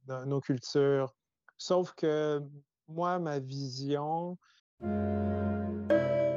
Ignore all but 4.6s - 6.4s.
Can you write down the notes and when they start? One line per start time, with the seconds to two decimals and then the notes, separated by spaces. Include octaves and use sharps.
4.83 F#2 G#3 F4
5.90 C3 E4 D5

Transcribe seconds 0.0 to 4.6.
nos cultures Sauf que moi, ma vision,